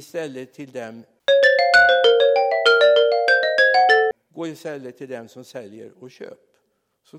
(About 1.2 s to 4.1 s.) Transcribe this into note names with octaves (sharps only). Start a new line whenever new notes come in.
C#5
C5 A6
F5
F5 F#6
C5
A#4
C#5
G5
E5
A#4 F6
D5
A#4
F5
C5 G6
D#5
C5 G#6
F#5
A4 A6